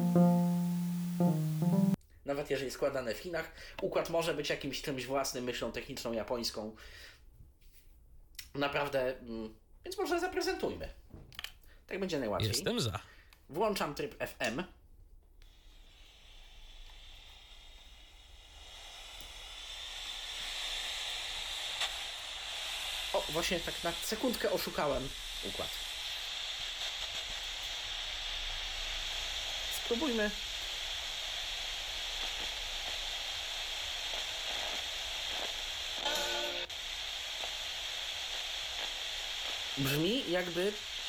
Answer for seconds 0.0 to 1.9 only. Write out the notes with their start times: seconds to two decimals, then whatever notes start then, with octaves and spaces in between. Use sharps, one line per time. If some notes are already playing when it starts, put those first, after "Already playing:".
Already playing: F3 A#3
0.15 F3
1.20 F3
1.27 D#3
1.62 F3
1.73 G3